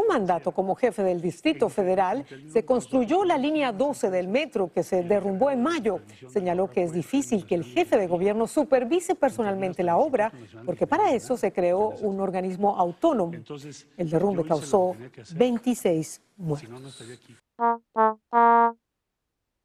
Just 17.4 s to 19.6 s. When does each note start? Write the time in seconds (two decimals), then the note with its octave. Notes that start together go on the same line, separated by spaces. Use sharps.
17.61 A#3
17.97 A3
18.34 A#3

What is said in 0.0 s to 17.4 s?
mandato como jefe del Distrito Federal, se construyó la línea 12 del metro que se derrumbó en mayo. Señaló que es difícil que el jefe de gobierno supervise personalmente la obra, porque para eso se creó un organismo autónomo. El derrumbe causó 26 muertos.